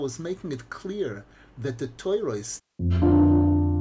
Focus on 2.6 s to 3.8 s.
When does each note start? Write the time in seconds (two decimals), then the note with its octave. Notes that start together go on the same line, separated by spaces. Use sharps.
2.79 F2
3.01 D3 D4 F4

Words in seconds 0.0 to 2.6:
was making it clear that the Torahs